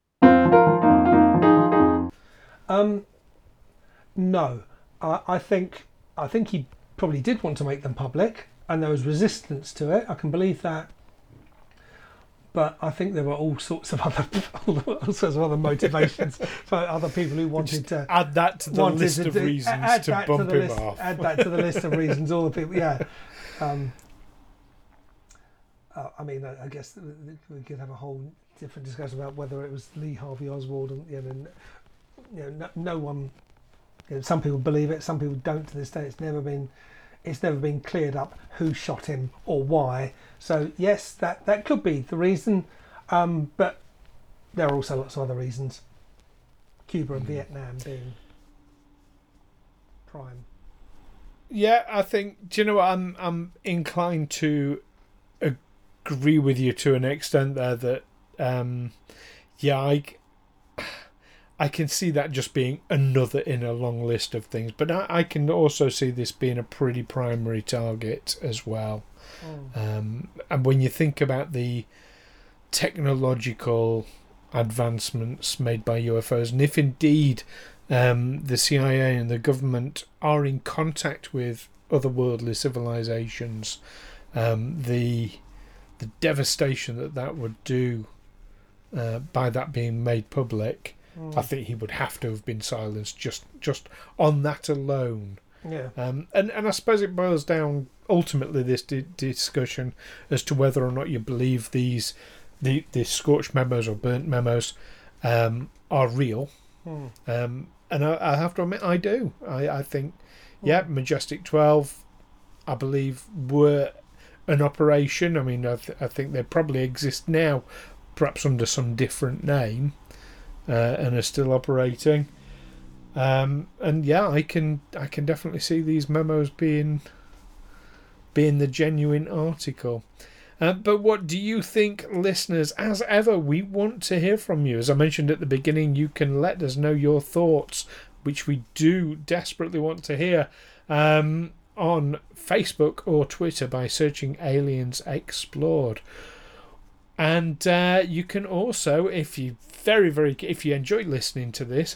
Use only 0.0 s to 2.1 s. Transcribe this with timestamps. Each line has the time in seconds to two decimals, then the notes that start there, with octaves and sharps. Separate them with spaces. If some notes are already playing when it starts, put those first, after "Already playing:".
0.22 F2 C4 F4
0.45 F3
0.52 F4 A#4
0.67 F3
0.82 A#3 D#4
0.90 F2
1.05 F4
1.12 F2 A#3 D#4
1.34 F3
1.42 D#4 G#4
1.57 F3
1.72 D#4 G#4
1.80 F2